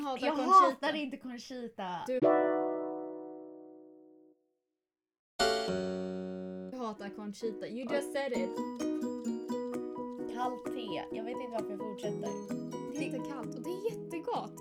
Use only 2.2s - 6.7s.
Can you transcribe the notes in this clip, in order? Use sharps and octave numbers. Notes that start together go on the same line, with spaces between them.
D#4 F#4 B4 D5 E5
A3 C#4 F#4 G4 F5 F#5
F#2